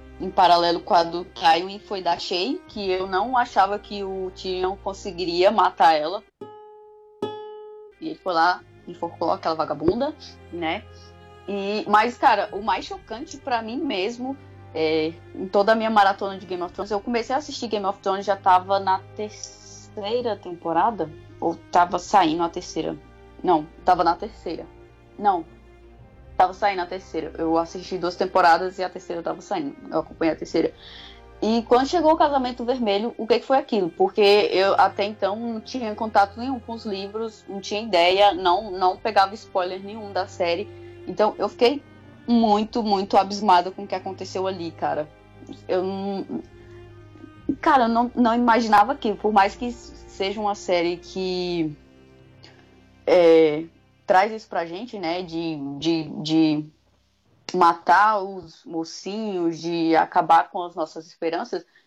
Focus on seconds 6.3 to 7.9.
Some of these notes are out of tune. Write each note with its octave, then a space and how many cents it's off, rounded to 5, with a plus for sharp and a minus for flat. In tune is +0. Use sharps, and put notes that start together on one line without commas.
G#4 +35
G#4 +40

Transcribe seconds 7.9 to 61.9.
E ele foi lá e enforcou aquela vagabunda, né? E, mas, cara, o mais chocante pra mim mesmo é, em toda a minha maratona de Game of Thrones, eu comecei a assistir Game of Thrones já tava na terceira temporada? Ou tava saindo a terceira? Não, tava na terceira. Não, tava saindo a terceira. Eu assisti duas temporadas e a terceira tava saindo. Eu acompanhei a terceira. E quando chegou o Casamento Vermelho, o que, que foi aquilo? Porque eu até então não tinha contato nenhum com os livros, não tinha ideia, não, não pegava spoiler nenhum da série. Então eu fiquei muito, muito abismada com o que aconteceu ali, cara. Eu não. Cara, eu não, não imaginava aquilo. Por mais que seja uma série que é, traz isso pra gente, né? De, de, de matar os mocinhos, de acabar com as nossas esperanças.